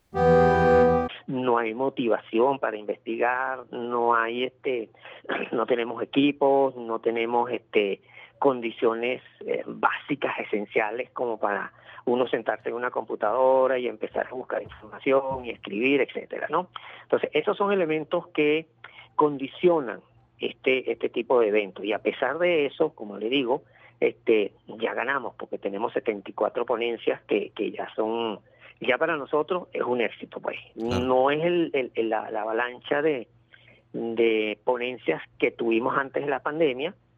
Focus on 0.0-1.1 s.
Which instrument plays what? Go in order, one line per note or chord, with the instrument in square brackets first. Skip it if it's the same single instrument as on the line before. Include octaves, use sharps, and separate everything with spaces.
[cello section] E2 [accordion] B3 G4 [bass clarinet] B4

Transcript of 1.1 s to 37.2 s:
no hay motivación para investigar, no hay este, no tenemos equipos, no tenemos este condiciones eh, básicas, esenciales como para uno sentarse en una computadora y empezar a buscar información y escribir, etcétera, ¿no? Entonces, esos son elementos que condicionan este, este tipo de eventos. Y a pesar de eso, como le digo, este, ya ganamos, porque tenemos 74 ponencias que, que ya son ya para nosotros es un éxito, pues. No es el, la, avalancha de, de ponencias que tuvimos antes de la pandemia,